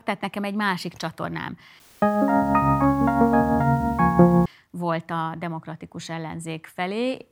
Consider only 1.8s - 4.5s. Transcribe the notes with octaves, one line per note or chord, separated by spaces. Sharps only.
G#3 D#5 G#5
C#4
F5 A#5
C#2
A#5 D#6
C#2
C#4 G#5 C#6
A#3
F5 A#5
A#3
D#5 G#5
D#2
C#3 F5 A#5
C#2
F3 G#5 C#6
F3